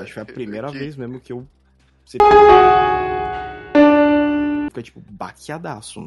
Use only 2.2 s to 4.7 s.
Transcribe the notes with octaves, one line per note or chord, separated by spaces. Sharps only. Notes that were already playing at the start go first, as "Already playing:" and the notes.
Already playing: G#4 G#5
G#4 G#5
F#4 F#5
D4 D5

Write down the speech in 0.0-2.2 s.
que foi a primeira vez mesmo que eu você